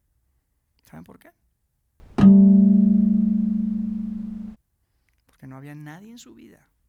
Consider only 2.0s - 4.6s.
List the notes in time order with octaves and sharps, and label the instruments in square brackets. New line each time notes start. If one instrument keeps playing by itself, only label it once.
[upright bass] G3 A3